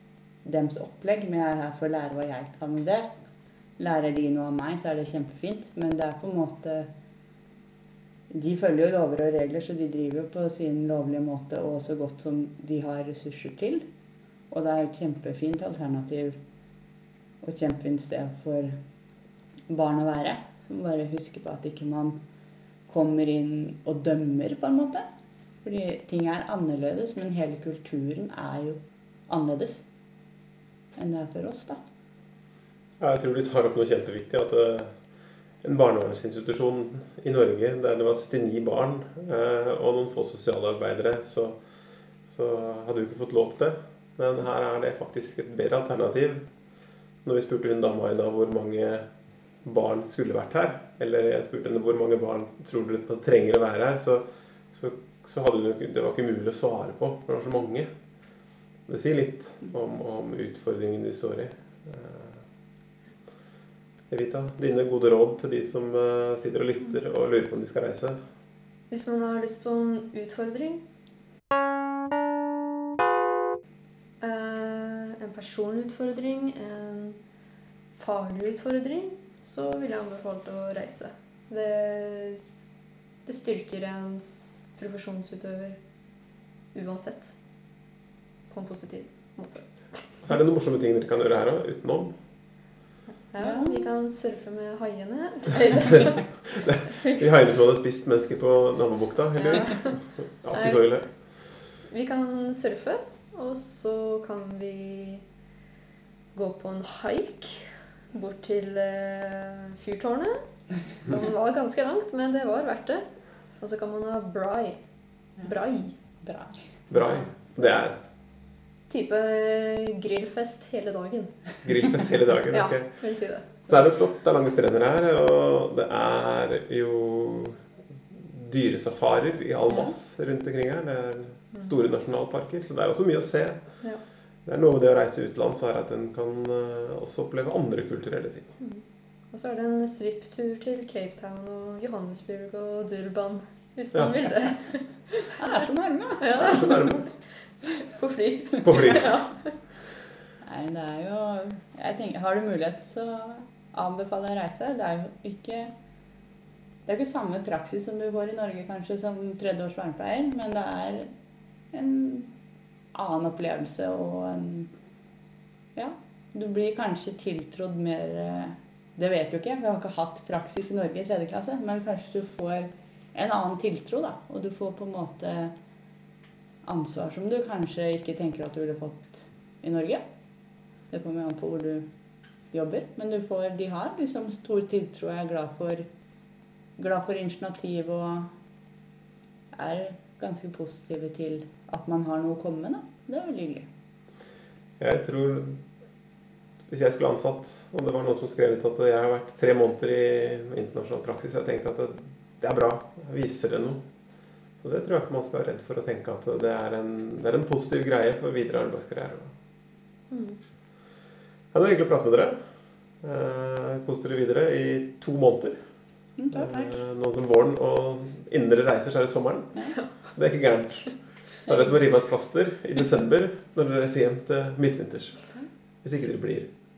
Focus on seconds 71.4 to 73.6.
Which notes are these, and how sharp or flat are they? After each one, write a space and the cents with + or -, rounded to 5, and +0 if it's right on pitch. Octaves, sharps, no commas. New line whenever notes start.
C#4 +0 C#5 +0
D4 -20 A#5 +0
F4 +40 G#4 -5 B4 +20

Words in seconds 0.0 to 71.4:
dems opplegg, men jeg er her for å lære hva jeg kan om det. Lærer de noe av meg, så er det kjempefint. Men det er på en måte De følger jo lover og regler, så de driver jo på sin lovlige måte og så godt som de har ressurser til. Og det er et kjempefint alternativ og et kjempefint sted for barn å være. Så må bare huske på at ikke man kommer inn og dømmer, på en måte. Fordi ting er annerledes, men hele kulturen er jo annerledes enn det er for oss, da. Jeg tror du tar opp noe kjempeviktig. At eh, en barnevernsinstitusjon i Norge der det var 79 barn eh, og noen få sosialarbeidere, så, så hadde vi ikke fått lov til det. Men her er det faktisk et bedre alternativ. Når vi spurte hun dama i dag hvor mange barn skulle vært her, eller jeg spurte henne hvor mange barn tror det trenger å være her, så, så, så hadde hun, det var ikke mulig å svare på, for det var så mange. Det sier litt om, om utfordringen de står i. Eh, Evita, dine gode råd til de som eh, sitter og lytter og lurer på om de skal reise? Hvis man har lyst på en utfordring,